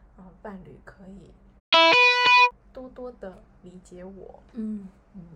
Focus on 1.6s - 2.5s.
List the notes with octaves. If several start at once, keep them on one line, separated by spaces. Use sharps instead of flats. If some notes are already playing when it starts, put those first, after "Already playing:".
E4
B4
B4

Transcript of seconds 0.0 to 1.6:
嗯、伴侣可以